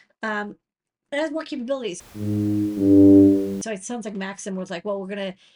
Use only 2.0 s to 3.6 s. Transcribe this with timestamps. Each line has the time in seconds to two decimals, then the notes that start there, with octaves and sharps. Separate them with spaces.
2.16 G#2
2.78 G2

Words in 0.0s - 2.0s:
Um, it has more capabilities.